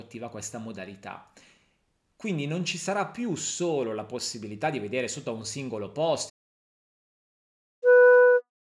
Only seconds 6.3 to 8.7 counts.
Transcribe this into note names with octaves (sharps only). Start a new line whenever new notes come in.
B4